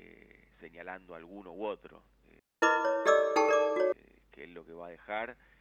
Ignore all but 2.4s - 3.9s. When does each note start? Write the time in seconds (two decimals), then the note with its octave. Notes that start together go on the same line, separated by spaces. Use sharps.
2.62 E4 A#4 B4 D#5 B5 D6
2.85 C#5
3.06 G4 A4 D5 D#5 D6 E6
3.36 D#4 G#4 A4 G5 A5 C#6
3.48 A#4 D5 D6
3.76 F#4 C#5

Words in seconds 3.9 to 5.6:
que él lo que va a dejar